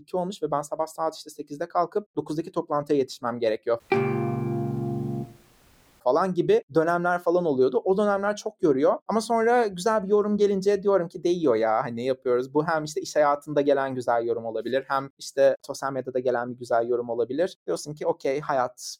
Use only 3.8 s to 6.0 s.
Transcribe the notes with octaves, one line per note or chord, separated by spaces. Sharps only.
C#2 A#2 G4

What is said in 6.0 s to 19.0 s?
falan gibi dönemler falan oluyordu. O dönemler çok yoruyor ama sonra güzel bir yorum gelince diyorum ki değiyor ya hani yapıyoruz. Bu hem işte iş hayatında gelen güzel yorum olabilir hem işte sosyal medyada gelen bir güzel yorum olabilir. Diyorsun ki okey hayat